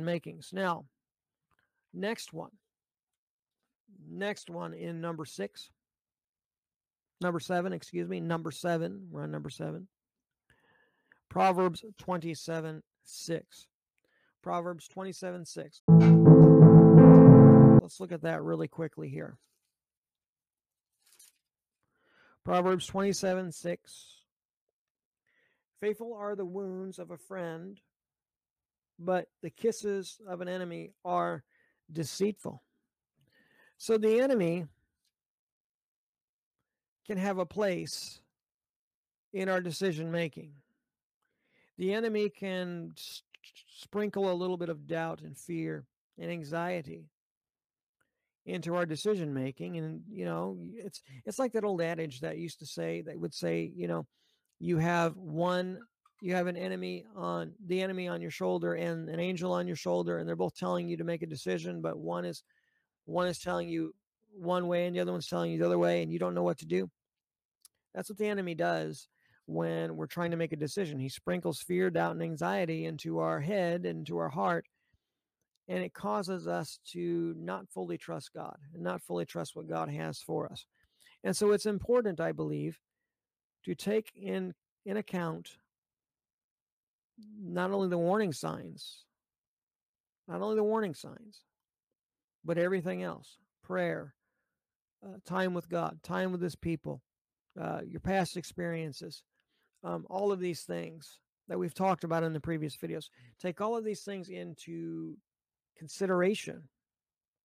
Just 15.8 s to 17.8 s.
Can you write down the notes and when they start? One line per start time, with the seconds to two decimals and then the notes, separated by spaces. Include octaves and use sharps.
15.88 A2 E3
16.25 D#3 E3 A3 C4
16.61 A2 E3
16.97 E3 A3 C4
17.26 C3
17.34 A2 C#3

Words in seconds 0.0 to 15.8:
makings. Now, Next one. Next one in number six. Number seven, excuse me. Number seven. We're on number seven. Proverbs 27 6. Proverbs 27 6.